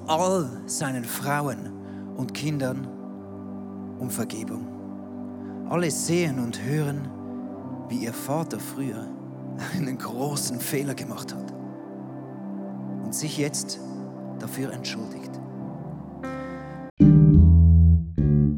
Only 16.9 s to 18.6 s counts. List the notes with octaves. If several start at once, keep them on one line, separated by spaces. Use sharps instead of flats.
C#2 D#3 G3 D4
E2
D2